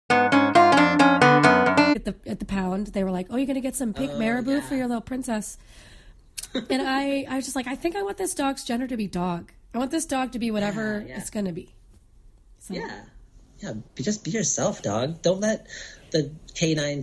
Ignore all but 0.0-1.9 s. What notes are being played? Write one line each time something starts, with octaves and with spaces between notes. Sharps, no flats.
G#2 B3
G#2 C#4
G#2 F4
C#4
F2 D4
F2 C#4
D3 B3
F#2 B3
F#2
D4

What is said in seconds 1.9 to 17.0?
at the at the pound, they were like, oh, you're gonna get some pink marabou yeah. for your little princess, and I I was just like, I think I want this dog's gender to be dog. I want this dog to be whatever Yeah, yeah. it's gonna be. So, Yeah. Yeah. Be, just be yourself, dog. Don't let the canine